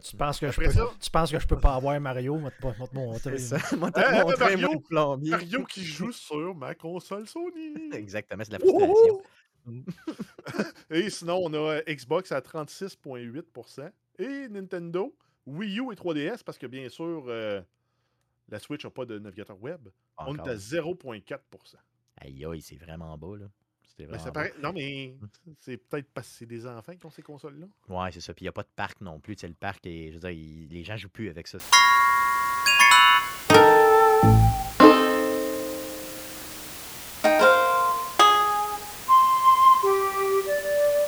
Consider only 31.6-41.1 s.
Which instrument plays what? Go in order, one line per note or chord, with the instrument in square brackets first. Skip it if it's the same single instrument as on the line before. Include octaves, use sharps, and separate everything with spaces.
[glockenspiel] B5 C#6 F6 G#6 A#6 C7
G#6 D#7 F7
B5 C#6 A6 C7 C#7
B5 E6 F#6 F7 F#7
[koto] D#4 A#4 [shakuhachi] A4 [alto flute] G5
[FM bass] A1
[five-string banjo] C4 D#4 A4
[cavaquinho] D#4 G5
A#4 C5 F5
[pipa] G#4
[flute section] C6
G4
D5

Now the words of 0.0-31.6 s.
Tu penses que je peux, ça- tu penses que je peux pas avoir Mario? Moi, te- moi, te montrer. C'est ça. Moi, eh, montré, Mario- moi, qui joue sur ma console Sony. Exactement, c'est de la frustration. Et sinon, on a euh, Xbox à 36,8% et Nintendo, Wii U et 3DS parce que bien sûr, euh, la Switch n'a pas de navigateur web. On est à 0,4%. Aïe, aïe, c'est vraiment bas, là. C'était Mais vraiment ça bas. paraît... Non, mais c'est peut-être parce que c'est des enfants qui ont ces consoles-là. Ouais, c'est ça. Puis il n'y a pas de parc non plus. Tu sais, le parc, est- je veux dire, il- les gens jouent plus avec ça,